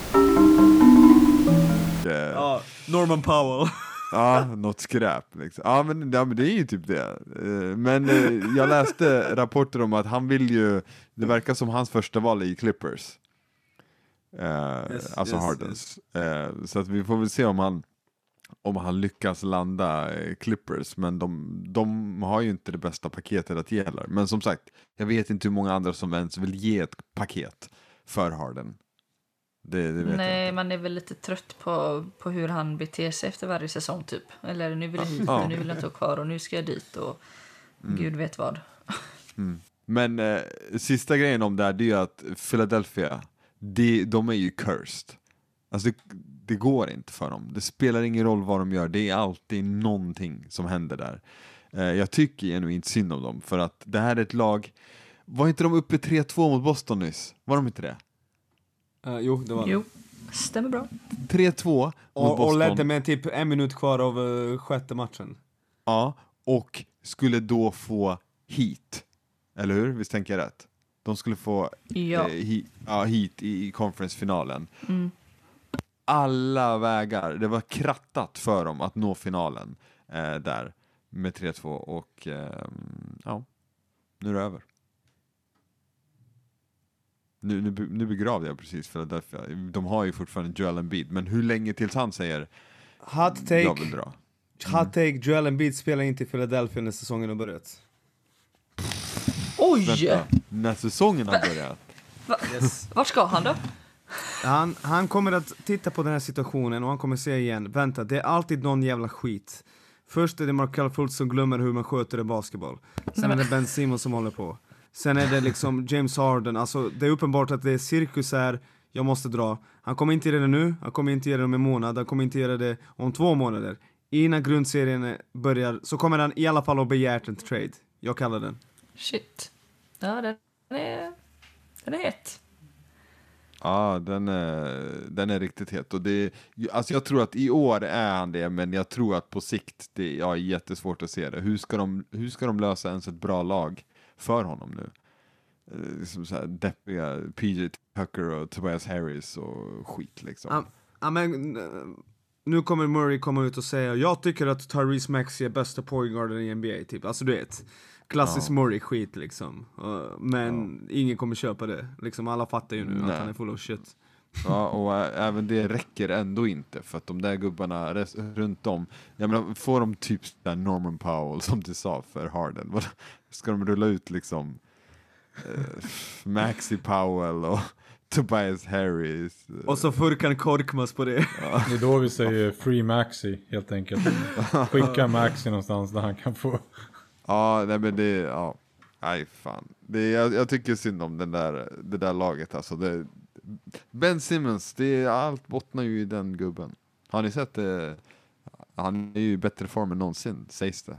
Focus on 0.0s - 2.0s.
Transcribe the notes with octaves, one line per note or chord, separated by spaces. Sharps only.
C#4 G4
E4
G3 D#4
G3 D#4
B3 D4
D#4
D4
E4
D4
E3
G#3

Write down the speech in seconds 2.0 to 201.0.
eh, ja. ja, Norman Powell. Något skräp. Liksom. Ja, men, ja, men det är ju typ det. Eh, men eh, jag läste rapporter om att han vill ju, det verkar som hans första val är i Clippers. Eh, Yes, alltså yes, Hardens. Eh, så att vi får väl se om han om han lyckas landa Clippers, men de, de har ju inte det bästa paketet att ge heller. Men som sagt, jag vet inte hur många andra som ens vill ge ett paket för Harden. Det, det nej, man är väl lite trött på, på hur han beter sig efter varje säsong typ. Eller nu vill jag hit, Ja. nu vill jag inte vara kvar och nu ska jag dit och gud vet vad. Men eh, sista grejen om det här, det är ju att Philadelphia, de, de är ju cursed. Alltså det, det går inte för dem. Det spelar ingen roll vad de gör, det är alltid någonting som händer där. Eh, jag tycker genuint synd om dem, för att det här är ett lag, var inte de uppe 3-2 mot Boston nyss? Var de inte det? Uh, jo, det var det. Jo, stämmer bra. 3-2 mot Och, och ledde med typ en minut kvar av eh, sjätte matchen. Ja, och skulle då få heat. Eller hur? Visst tänker jag rätt? De skulle få Ja. eh, he, ja, heat i, i conference-finalen. Alla vägar, det var krattat för dem att nå finalen eh, där med 3-2 och eh, ja, nu är det över. Nu, nu, nu begravde jag precis Philadelphia. De har ju fortfarande Joel Embiid, men hur länge tills han säger Hot jag take, vill dra? hot take, Joel Embiid spelar inte i Philadelphia när säsongen har börjat. Oj! Vänta, när säsongen har börjat? Va? Vart ska han då? Han, han kommer att titta på den här situationen och han kommer säga igen, vänta, det är alltid någon jävla skit. Först är det Markel Fultz som glömmer hur man sköter en basketboll. Sen är det Ben Simmons som håller på. Sen är det liksom James Harden, alltså det är uppenbart att det är cirkus här. jag måste dra. Han kommer inte göra det nu, han kommer inte göra det om en månad, han kommer inte göra det om två månader. Innan grundserien börjar så kommer han i alla fall att begärt en trade. Jag kallar den. Shit. Ja, den är, den är het. Ja, den är, den är riktigt het. Och det, alltså jag tror att i år är han det, men jag tror att på sikt, det ja, är jättesvårt att se det. Hur ska, de, hur ska de lösa ens ett bra lag för honom nu? Eh, Liksom så här deppiga PJ Tucker och Tobias Harris och skit liksom. Ja, ja, men eh, nu kommer Murray komma ut och säga Jag tycker att Tyrese Maxey är bästa pointguarden i NBA typ, alltså du vet Klassisk Ja. Murray-skit liksom Uh, Men ingen kommer köpa det, liksom alla fattar ju nu Nej. att han är full of shit Ja, och ä- även det räcker ändå inte för att de där gubbarna runt om, jag menar, får de typ där Norman Powell som du sa för Harden, vad, ska de rulla ut liksom eh, Maxi Powell och Tobias Harris? eh, Och så Furkan Korkmaz på det Det är då vi säger Free Maxi helt enkelt. Skicka Maxi någonstans där han kan få... Ja, nej men det, ja, nej fan. Det, jag, jag tycker synd om den där, det där laget alltså. Det, ben Simmons, det, allt bottnar ju i den gubben. Har ni sett det? Han är ju i bättre form än någonsin, sägs det.